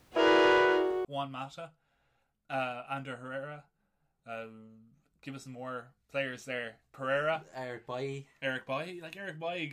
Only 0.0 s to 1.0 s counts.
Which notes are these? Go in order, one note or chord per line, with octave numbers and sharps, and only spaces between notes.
E4 F#4 G#4 A#4 B4 D5